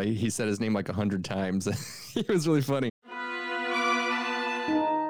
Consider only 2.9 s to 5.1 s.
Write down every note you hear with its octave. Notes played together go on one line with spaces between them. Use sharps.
B3 F4 B4
D6
A5
D#4